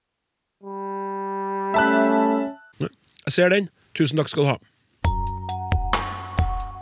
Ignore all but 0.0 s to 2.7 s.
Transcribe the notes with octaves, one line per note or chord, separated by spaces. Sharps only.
G3
A3 C#4 E5 A5 F#6